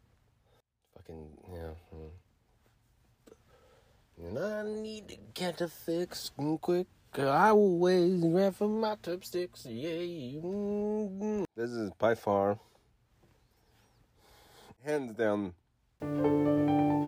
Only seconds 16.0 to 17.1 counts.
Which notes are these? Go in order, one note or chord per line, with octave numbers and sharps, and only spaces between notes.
D3 D4
C5
A4
D5
D5
G5
G5
A5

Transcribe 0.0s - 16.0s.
fucking yeah. And I need to get a fix quick. I always grab for my top sticks. Yeah. This is by far, hands down,